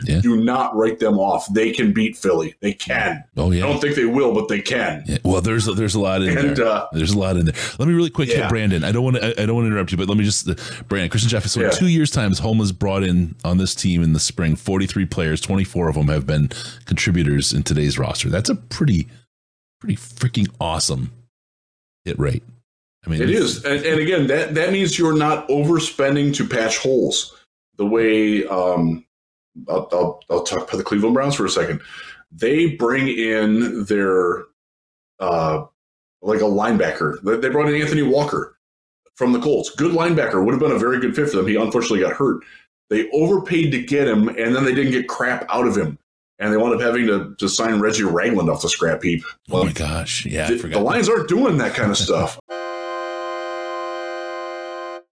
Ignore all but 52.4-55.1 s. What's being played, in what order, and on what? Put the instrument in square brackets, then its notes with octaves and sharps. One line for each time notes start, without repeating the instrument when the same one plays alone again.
[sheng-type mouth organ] F4 C5 D#5 G5 C6 F#6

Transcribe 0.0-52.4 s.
Yeah. Do not write them off. They can beat Philly. They can. Oh yeah. I don't think they will, but they can. Yeah, Well, there's there's a lot in And, there. uh, there's a lot in there. Let me really quick Yeah. hit Brandon. I don't want to. I, don't want to interrupt you, but let me just. Uh, Brandon, Christian Jeff. So Yeah. two years' time, Holmes has brought in on this team in the spring 43 players. 24 of them have been contributors in today's roster. That's a pretty, pretty freaking awesome hit rate. I mean, It is, and, and again, that that means you're not overspending to patch holes. The way um, I'll, I'll I'll talk about the Cleveland Browns for a second. They bring in their uh, like a linebacker. They they brought in Anthony Walker from the Colts. Good linebacker would have been a very good fit for them. He unfortunately got hurt. They overpaid to get him, and then they didn't get crap out of him. And they wound up having to, to sign Reggie Ragland off the scrap heap. Oh my gosh! Yeah, I the, forgot. the Lions aren't doing that kind of stuff.